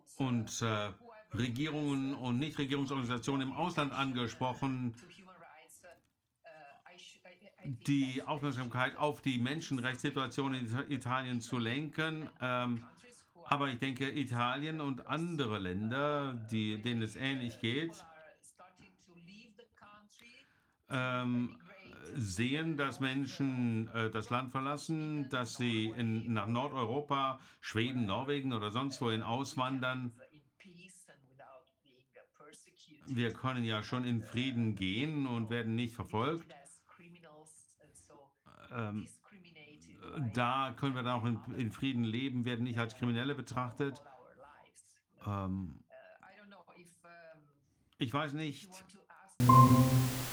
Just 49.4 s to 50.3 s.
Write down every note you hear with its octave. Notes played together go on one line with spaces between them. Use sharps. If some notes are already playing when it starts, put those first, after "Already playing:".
Already playing: B2
C3 C6
C3